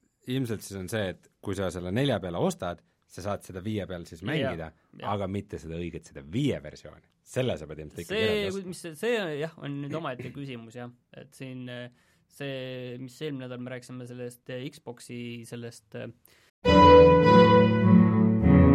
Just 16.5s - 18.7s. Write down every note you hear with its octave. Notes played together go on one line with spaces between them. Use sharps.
E2 D3 F#3 B4
A2 F#3 B4
A2 F#3
E2 C#3 F#3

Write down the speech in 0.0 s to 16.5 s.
ilmselt siis on see, et kui sa selle nelja peale ostad, sa saad seda viie peal siis mängida, aga mitte seda õiget, seda viie versiooni. selle sa pead ilmselt ikka see, mis see, see jah, on nüüd omaette küsimus jah, et siin äh, see, mis eelmine nädal me rääkisime sellest eh, Xboxi sellest eh,